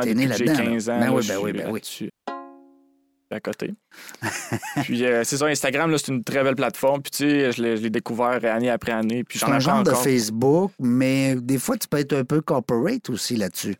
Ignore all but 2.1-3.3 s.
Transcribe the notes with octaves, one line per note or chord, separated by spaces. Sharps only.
C#4 F4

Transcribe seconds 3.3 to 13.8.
à côté. puis euh, c'est ça, Instagram, là, c'est une très belle plateforme. Puis tu sais, je l'ai découvert année après année. Puis j'en un genre de. Facebook, mais des fois, tu peux être un peu corporate aussi là-dessus.